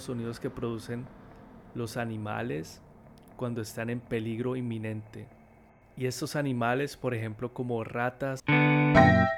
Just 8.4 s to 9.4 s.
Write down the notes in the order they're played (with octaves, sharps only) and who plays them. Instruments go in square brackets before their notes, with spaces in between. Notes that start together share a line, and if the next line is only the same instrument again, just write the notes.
[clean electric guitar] D3 B3
[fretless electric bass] F#2 A#2 [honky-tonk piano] E5 G5 A#6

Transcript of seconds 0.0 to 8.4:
sonidos que producen los animales cuando están en peligro inminente. Y estos animales, por ejemplo, como ratas,